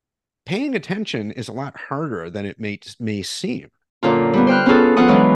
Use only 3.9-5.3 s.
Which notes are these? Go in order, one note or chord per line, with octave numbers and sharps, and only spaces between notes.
F#2 A#2 D3 F4
G3 B3
C5 G5 F6 F#6
B3 C#4 F4 F#4 G#4 A4
F3 B3 F4 F#5 D#6
E3 F#3 G#3 D4 F4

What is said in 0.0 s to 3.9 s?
paying attention is a lot harder than it may may seem,